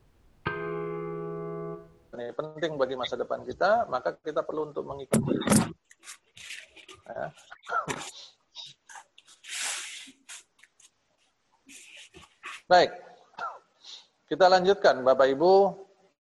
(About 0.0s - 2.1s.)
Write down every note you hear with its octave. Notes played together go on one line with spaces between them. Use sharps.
E3 F4 G#4 D#6 G6